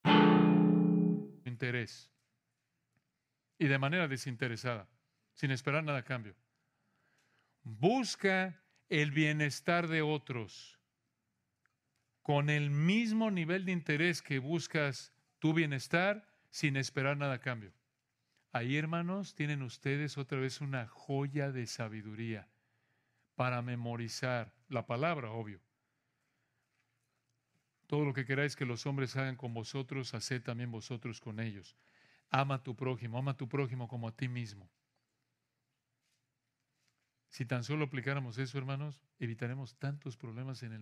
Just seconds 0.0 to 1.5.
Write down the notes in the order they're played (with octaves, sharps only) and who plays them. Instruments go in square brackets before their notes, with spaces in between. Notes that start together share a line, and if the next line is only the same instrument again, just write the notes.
[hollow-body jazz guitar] D3 F3 G#3 D4 F4 A4